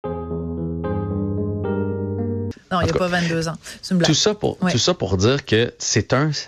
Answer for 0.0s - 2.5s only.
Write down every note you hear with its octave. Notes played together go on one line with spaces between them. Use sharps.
E2 G#4 C5
E2
E3
G2 G#4 C5
G2
G#3
G2 G4 A#4
G2
A#3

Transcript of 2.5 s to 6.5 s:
Non, il n'y a tout pas 22 ans. C'est une blague. Tout ça pour Ouais. tout ça pour dire que c'est un